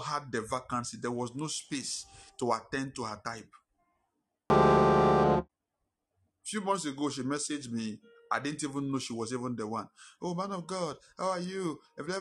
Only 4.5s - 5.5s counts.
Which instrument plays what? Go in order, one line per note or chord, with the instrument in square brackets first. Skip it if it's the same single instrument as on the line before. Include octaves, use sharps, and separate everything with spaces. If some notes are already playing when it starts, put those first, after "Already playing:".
Already playing: [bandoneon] D2 D3 F3 G#3 G4